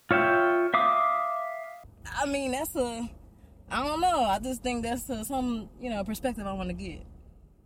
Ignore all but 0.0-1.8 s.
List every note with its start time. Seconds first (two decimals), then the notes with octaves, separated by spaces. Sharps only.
0.11 F4 C#5 E5 G5
0.74 E5 F5 D6 D#6